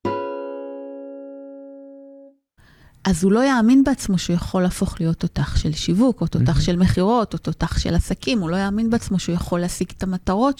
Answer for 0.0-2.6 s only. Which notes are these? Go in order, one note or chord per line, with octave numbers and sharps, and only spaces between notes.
C#4 F4 G#4 B4